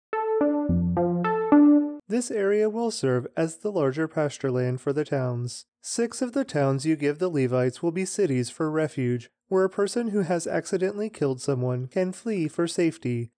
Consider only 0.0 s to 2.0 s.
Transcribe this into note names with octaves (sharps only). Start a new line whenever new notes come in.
A4
D4
F2
F3
A4
D4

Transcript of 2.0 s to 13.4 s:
This area will serve as the larger pasture land for the towns. Six of the towns you give the Levites will be cities for refuge, where a person who has accidentally killed someone can flee for safety.